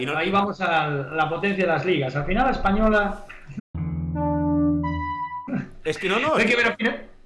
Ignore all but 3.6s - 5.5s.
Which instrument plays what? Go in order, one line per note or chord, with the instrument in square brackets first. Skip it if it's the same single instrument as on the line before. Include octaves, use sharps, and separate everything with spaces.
[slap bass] E2 D3
[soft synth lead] D4
B5